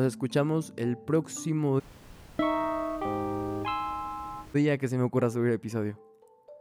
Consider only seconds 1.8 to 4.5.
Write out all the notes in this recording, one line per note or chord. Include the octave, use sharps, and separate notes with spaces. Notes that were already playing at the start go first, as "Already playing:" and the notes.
D#4 E5 C#6
G#2 G4
G#5 C6 E6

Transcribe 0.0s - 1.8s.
escuchamos el próximo